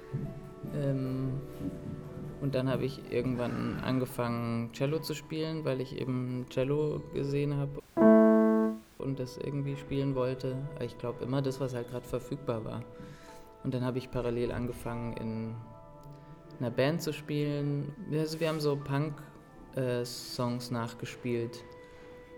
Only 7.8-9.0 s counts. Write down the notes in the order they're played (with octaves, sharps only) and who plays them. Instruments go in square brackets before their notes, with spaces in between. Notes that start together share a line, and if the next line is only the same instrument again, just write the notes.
[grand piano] A3 E4